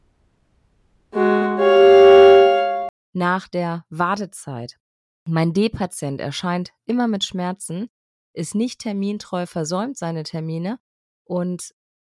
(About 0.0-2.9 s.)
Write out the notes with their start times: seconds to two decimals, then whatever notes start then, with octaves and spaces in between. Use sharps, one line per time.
1.14 G#3 F#4
1.60 G4 C#5 F5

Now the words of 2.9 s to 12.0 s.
nach der Wartezeit. Mein D-Patient erscheint immer mit Schmerzen, ist nicht termintreu, versäumt seine Termine und